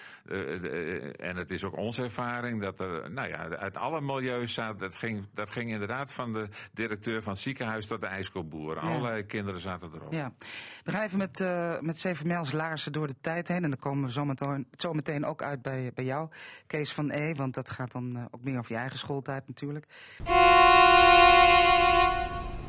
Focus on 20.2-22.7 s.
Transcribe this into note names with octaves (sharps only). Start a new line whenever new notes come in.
F4 F#4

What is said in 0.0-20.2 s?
Eh, de- en het is ook onze ervaring dat er, nou ja, uit alle milieus zaten, dat ging, dat ging inderdaad van de directeur van het ziekenhuis tot de ijskoopboer. Allerlei kinderen zaten erop. Ja. We gaan even met, eh met zeven mijls laarzen door de tijd heen. En dan komen we zo meteen, zo meteen ook uit bij, bij jou, Kees van E. Want dat gaat dan eh, ook meer over je eigen schooltijd natuurlijk.